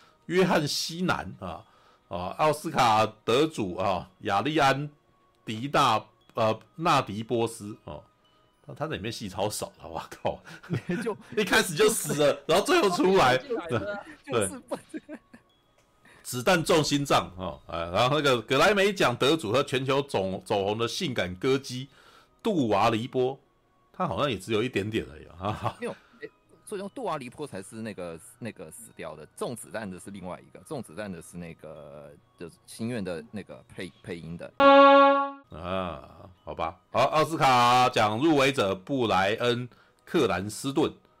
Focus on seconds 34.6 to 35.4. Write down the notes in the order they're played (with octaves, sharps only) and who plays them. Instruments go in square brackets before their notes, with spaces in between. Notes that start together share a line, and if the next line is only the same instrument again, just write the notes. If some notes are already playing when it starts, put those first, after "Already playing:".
Already playing: [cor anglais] C#4